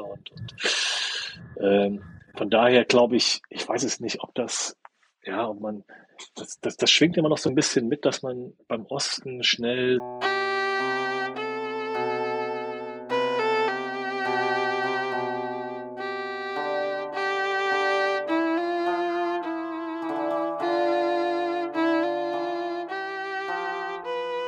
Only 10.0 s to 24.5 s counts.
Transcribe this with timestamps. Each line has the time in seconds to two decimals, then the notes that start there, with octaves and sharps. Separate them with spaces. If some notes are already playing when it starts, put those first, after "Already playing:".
Already playing: B2
10.22 G4
10.79 C3
11.37 A4
11.95 B2
13.10 C3 B4
13.39 A4
13.68 G4
14.25 B2
14.83 C3
15.12 B2
15.98 G4
16.56 D3
17.14 G4
17.71 D3
18.28 E3 E4
18.57 F4
18.86 F3
19.44 E4
20.02 E3
20.09 D3
20.16 E3
20.31 E3
20.60 D3 F4
21.74 D3 E4
22.03 F4
22.33 E3
22.91 G4
23.48 F3
24.05 B4